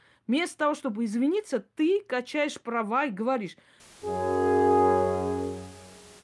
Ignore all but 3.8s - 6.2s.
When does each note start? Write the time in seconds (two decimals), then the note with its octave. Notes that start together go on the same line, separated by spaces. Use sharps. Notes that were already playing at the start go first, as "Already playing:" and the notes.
4.05 F#2 G#4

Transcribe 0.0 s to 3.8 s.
вместо того, чтобы извиниться, ты качаешь права и говоришь,